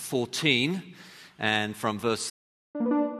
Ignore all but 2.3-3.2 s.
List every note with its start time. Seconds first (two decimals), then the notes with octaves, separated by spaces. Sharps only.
2.75 D4
2.80 A#3
2.85 B3
2.91 D4